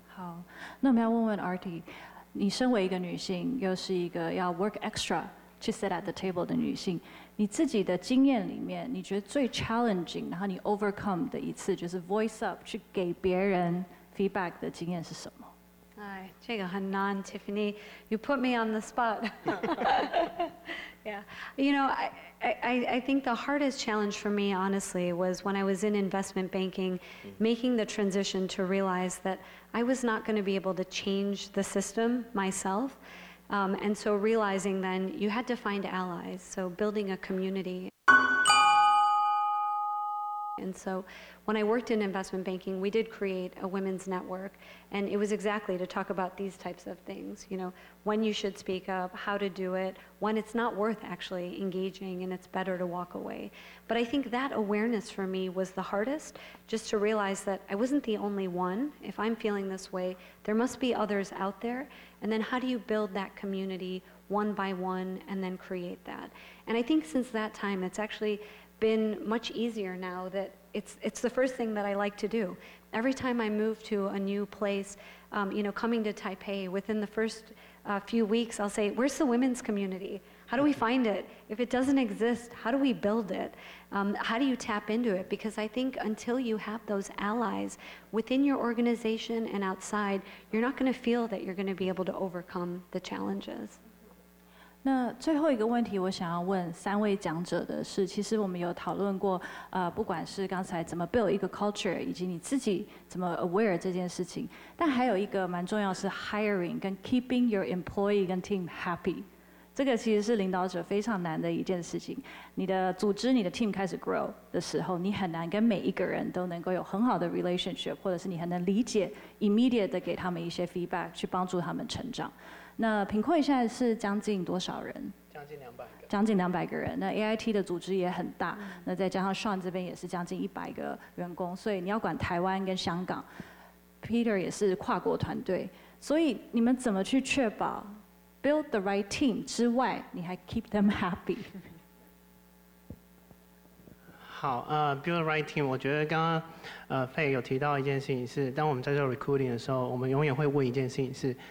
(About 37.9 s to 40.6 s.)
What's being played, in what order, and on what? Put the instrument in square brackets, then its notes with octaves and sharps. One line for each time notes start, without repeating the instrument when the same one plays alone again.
[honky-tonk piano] C#6 F#6
[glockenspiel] G#5 D#6 F#7